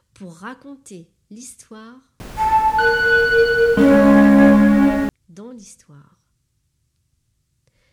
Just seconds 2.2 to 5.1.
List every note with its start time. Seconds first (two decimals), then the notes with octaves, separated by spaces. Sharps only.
2.38 A5
2.78 A#4 F#6
3.77 G#3 C#4